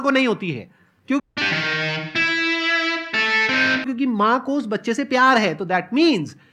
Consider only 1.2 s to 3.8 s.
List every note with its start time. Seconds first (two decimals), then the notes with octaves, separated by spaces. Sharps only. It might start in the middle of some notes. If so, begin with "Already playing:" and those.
1.38 D4 G4
1.51 D#3
2.15 E4
3.14 A4 E5
3.49 C4 D#4